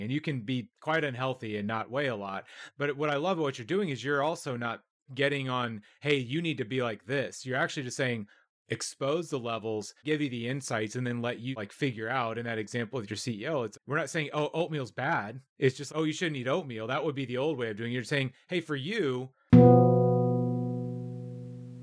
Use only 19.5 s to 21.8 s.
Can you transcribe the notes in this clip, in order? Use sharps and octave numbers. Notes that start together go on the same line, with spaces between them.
B2 F3 B3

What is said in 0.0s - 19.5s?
And you can be quite unhealthy and not weigh a lot. But what I love about what you're doing is you're also not getting on, hey, you need to be like this. You're actually just saying, expose the levels, give you the insights, and then let you like figure out. In that example with your CEO, it's we're not saying, oh, oatmeal's bad. It's just, oh, you shouldn't eat oatmeal. That would be the old way of doing it. You're saying, hey, for you,